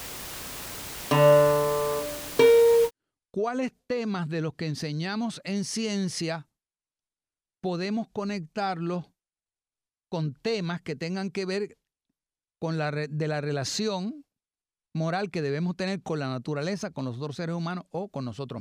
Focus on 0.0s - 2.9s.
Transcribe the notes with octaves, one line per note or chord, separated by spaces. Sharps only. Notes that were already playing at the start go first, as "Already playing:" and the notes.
D3
A#4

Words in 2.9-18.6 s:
cuáles temas de los que enseñamos en ciencia podemos conectarlos con temas que tengan que ver con la de la relación moral que debemos tener con la naturaleza, con los otros seres humanos o con nosotros